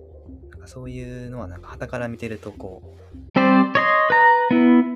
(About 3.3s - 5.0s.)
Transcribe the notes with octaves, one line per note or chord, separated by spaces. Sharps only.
G3 C4 G4 C5 D5
C#5 D#5 C6
B4 A#5
B3 E4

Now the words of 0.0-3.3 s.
なんかそういうのはなんか傍から見てるとこ